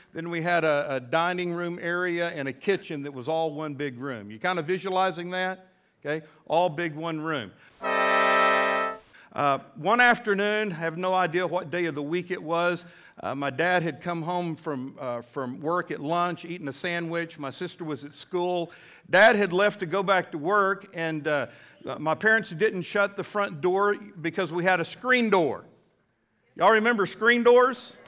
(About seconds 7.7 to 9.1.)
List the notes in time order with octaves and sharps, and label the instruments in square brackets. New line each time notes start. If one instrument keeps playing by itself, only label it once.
[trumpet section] G3 C4 A4 D#5 E5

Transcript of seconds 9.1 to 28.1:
Uh, one afternoon, I have no idea what day of the week it was. Uh, my dad had come home from, uh, from work at lunch, eating a sandwich. My sister was at school. Dad had left to go back to work, and uh, my parents didn't shut the front door because we had a screen door. Y'all remember screen doors?